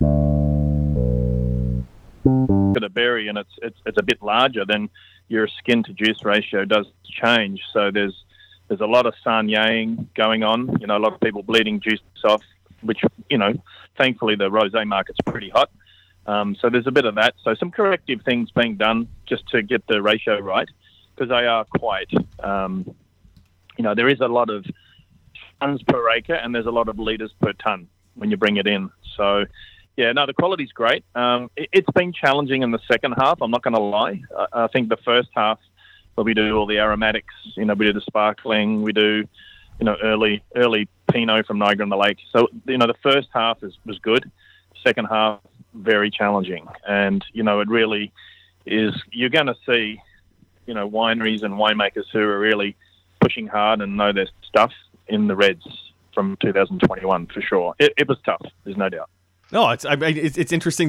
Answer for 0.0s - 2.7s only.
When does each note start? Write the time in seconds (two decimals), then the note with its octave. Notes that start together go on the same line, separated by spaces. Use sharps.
0.01 D2
0.96 B1
2.25 C3
2.49 G2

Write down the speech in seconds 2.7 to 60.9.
at a berry and it's it's it's a bit larger, then your skin to juice ratio does change. So there's there's a lot of saignéeing going on. You know, a lot of people bleeding juice off, which you know, thankfully the rosé market's pretty hot. Um, so there's a bit of that. So some corrective things being done just to get the ratio right because they are quite. Um, you know, there is a lot of tons per acre, and there's a lot of litres per ton when you bring it in. So, yeah, no, the quality's great. Um, it, it's been challenging in the second half. I'm not going to lie. I, I think the first half, where we do all the aromatics, you know, we do the sparkling, we do, you know, early early Pinot from Niagara on the Lake. So, you know, the first half is, was good. Second half, very challenging, and you know, it really is. You're going to see, you know, wineries and winemakers who are really pushing hard and know their stuff in the reds from 2021 for sure. It, it was tough. There's no doubt. No, it's I mean, it's, it's interesting